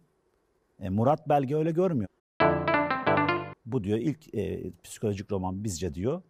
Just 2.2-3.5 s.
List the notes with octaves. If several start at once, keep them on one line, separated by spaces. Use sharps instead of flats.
F2 D3 E4
E4
D4
C4
G2 D3 E4
D4
F4